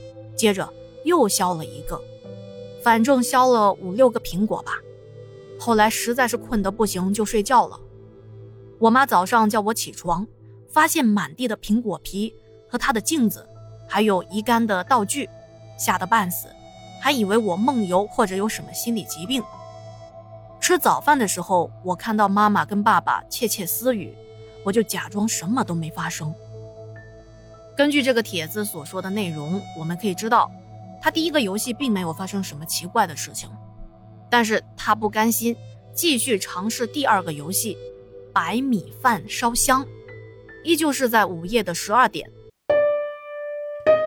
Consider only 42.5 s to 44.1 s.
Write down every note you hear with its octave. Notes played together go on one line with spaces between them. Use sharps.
D5
D#5